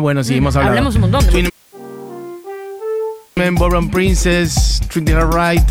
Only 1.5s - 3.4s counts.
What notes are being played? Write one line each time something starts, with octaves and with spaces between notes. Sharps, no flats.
C#2 C#3 G3 A#3 G4
F4
G4
A4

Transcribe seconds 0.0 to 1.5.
Bueno, sí, hemos hablado. hablamos un montón Twin.